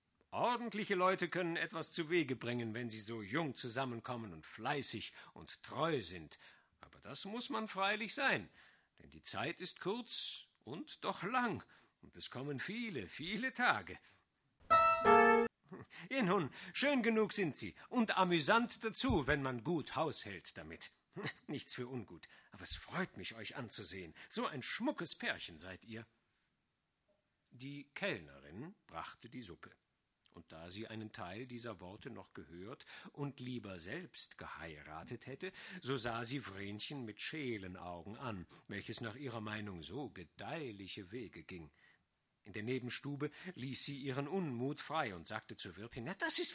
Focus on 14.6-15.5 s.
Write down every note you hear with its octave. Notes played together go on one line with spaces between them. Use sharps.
E5 A#5 E6
A#3 G#4 A4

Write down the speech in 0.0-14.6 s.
Ordentliche Leute können etwas zu Wege bringen, wenn sie so jung zusammenkommen und fleißig und treu sind. Aber das muss man freilich sein, denn die Zeit ist kurz und doch lang, und es kommen viele, viele Tage.